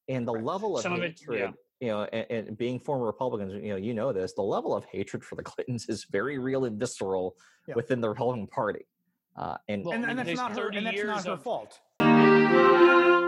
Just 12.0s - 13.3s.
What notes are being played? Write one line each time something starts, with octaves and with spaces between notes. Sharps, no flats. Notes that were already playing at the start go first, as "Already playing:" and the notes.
Already playing: D#3 G3 A#3
G4
F3 C4
F4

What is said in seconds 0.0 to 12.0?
And the level of Some of it, yeah. you know, and, and being former Republicans, you know, you know this, the level of hatred for the Clintons is very real and visceral Yeah. within the Republican Party. Uh, and, Well, and, I and that's not her. And that's not her of- fault.